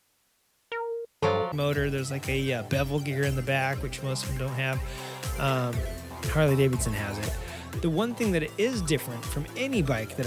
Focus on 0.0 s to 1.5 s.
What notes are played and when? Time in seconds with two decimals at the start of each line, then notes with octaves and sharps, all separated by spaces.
0.72 A#4
1.22 G2 F3 F#3 A4 D5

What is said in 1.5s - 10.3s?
motor. There's like a uh, bevel gear in the back, which most of them don't have. Um, Harley Davidson has it. The one thing that is different from any bike that